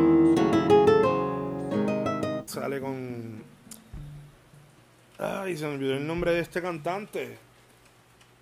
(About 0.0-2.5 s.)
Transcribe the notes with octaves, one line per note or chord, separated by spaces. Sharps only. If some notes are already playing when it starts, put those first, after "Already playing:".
Already playing: E2 D#3 G#3 C4 E4
D#2 C#3 F#3 A3 F#4
E4
G#4
A4
E2 C#3 F#3 C5
C3 D#3 G#3 D#4 C#5
D#5
E5
D#5